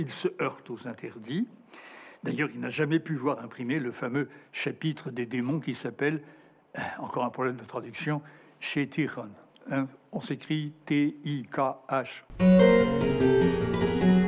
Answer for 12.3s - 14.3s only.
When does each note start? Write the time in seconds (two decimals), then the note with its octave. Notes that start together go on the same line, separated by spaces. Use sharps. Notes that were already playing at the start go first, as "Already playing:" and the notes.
12.39 F#3 B4 C#5
12.59 A#3 A#4 C5
12.80 C#3
13.00 C3 G#4 A#4
13.20 C3 G4 A4
13.40 F2 G#4 A#4
13.60 A#2
13.73 B4
13.81 B3 G#4 A#4
14.01 F#3 F#4 G#4